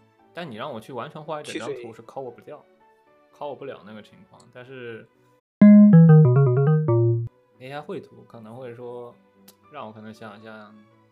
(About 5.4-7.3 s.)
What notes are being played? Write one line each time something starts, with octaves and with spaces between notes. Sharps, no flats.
G#3
E3
D#3
B2
C#3
B2
C#3
D#3
A#2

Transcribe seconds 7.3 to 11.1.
AI 绘图可能会说，让我可能想想